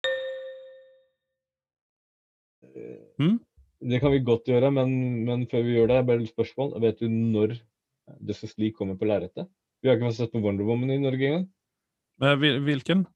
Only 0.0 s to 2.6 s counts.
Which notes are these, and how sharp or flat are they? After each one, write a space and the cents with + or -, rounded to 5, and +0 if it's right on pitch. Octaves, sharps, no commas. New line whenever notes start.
C5 +10